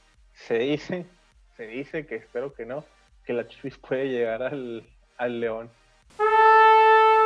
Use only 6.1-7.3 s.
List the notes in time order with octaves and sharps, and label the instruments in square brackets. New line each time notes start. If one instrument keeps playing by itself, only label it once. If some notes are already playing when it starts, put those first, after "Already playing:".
[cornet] A4